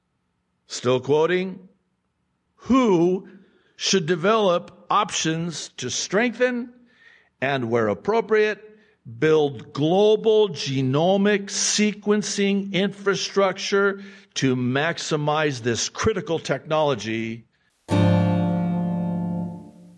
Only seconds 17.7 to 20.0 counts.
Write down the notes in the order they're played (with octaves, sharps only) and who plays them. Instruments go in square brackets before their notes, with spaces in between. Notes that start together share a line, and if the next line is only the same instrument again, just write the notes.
[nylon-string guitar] D2 G#2 F3 D4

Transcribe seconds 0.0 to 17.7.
Still quoting. Who should develop options to strengthen and where appropriate build global genomic sequencing infrastructure to maximize this critical technology